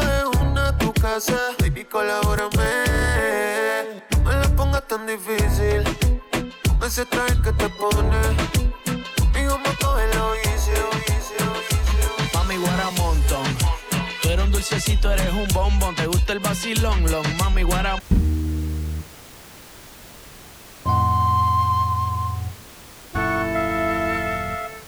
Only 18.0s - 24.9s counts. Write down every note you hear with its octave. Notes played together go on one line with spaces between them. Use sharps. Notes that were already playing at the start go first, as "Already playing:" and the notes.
D#2 D#3
F2 A2 F#5 C6
D#1 F#2 A#2 E4 A4 F#5 C#6
E5 F5